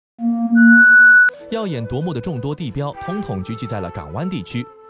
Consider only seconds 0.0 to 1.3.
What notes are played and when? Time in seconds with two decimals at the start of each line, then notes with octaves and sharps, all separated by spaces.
0.21 A#3
0.56 F#6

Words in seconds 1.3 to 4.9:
耀眼夺目的众多地标，统统聚集在了港湾地区。